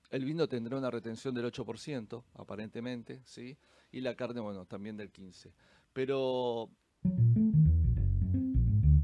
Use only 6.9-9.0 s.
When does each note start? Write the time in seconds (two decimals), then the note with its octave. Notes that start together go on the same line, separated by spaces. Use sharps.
7.05 F#3
7.18 A#2
7.36 A3
7.53 D#3
7.65 E2
7.84 A#1
7.96 F#1
8.22 F#2
8.34 C4
8.54 A#1
8.67 G#2
8.83 D2